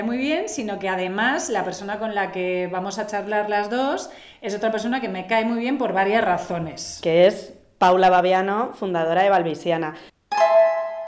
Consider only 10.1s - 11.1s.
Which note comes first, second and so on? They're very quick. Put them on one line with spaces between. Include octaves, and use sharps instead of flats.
G#5 A5 C6 E5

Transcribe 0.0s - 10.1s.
muy bien, sino que además la persona con la que vamos a charlar las dos es otra persona que me cae muy bien por varias razones. Que es Paula Babiano, fundadora de Valvisiana.